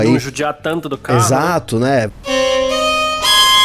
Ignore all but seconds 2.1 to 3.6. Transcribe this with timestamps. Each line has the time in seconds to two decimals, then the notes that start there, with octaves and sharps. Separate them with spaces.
2.25 C4 C#5
2.70 D#5
3.22 C6 G#6